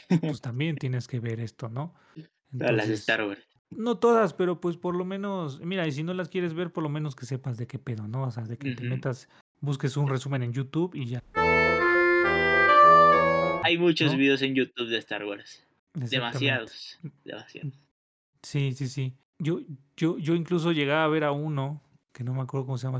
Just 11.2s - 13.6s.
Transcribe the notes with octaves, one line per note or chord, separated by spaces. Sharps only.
E2 A4
F3
F4
F3
E2 G4
F3
D5
E2
E2 C#5
F3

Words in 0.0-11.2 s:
pues también tienes que ver esto, ¿no? todas las de Star Wars. No todas, pero pues por lo menos, mira, y si no las quieres ver, por lo menos que sepas de qué pedo, ¿no? O sea, de que te metas, busques un resumen en YouTube y ya.